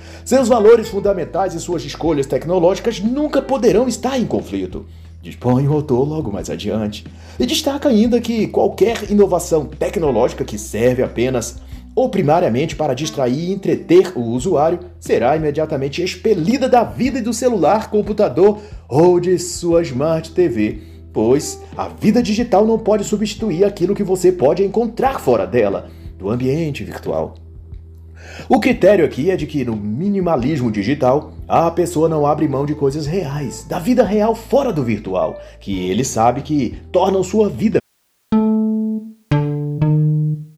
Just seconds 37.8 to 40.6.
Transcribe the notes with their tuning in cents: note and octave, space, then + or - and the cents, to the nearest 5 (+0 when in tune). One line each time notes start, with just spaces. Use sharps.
A3 -15
D3 -5
D#3 -35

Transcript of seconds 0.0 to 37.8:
Seus valores fundamentais e suas escolhas tecnológicas nunca poderão estar em conflito. Dispõe o autor logo mais adiante. E destaca ainda que qualquer inovação tecnológica que serve apenas ou primariamente para distrair e entreter o usuário, será imediatamente expelida da vida do celular, computador ou de sua Smart TV, pois a vida digital não pode substituir aquilo que você pode encontrar fora dela, do ambiente virtual. O critério aqui é de que no minimalismo digital, a pessoa não abre mão de coisas reais, da vida real fora do virtual, que ele sabe que tornam sua vida